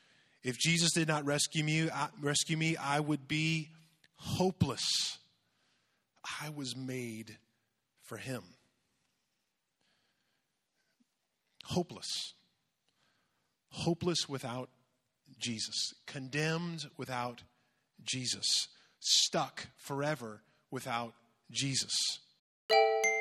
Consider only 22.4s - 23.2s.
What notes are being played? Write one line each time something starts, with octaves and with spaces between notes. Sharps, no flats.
A4 E5 G5
C7